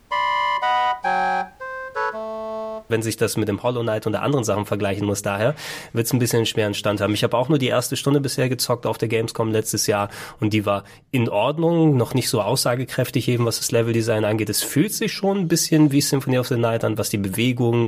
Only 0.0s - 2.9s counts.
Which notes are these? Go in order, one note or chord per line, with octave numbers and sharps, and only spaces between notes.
D5 B5 C6
D#5 F#5 B5
F#3 G5 G#5
C5
A4 B4 C#5
A3